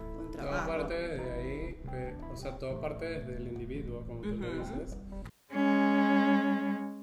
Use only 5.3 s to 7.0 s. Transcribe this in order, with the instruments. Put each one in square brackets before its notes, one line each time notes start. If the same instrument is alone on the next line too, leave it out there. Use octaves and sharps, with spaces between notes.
[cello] G#3 C#4